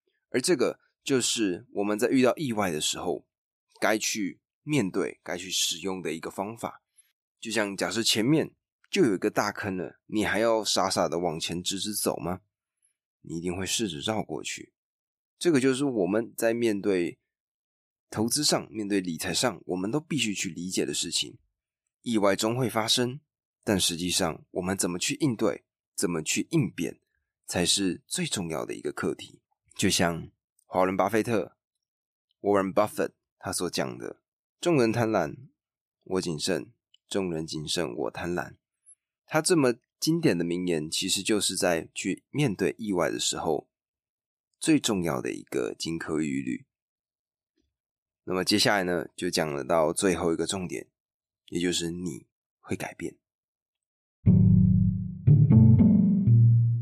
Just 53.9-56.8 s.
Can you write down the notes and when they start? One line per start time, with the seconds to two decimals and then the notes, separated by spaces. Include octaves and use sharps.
54.26 F#1 A2 D#3 F#3
55.27 A2 D3 D#3
55.50 G2 B2 G#3 A3
55.79 F3 G3 A3 B3
56.27 A#2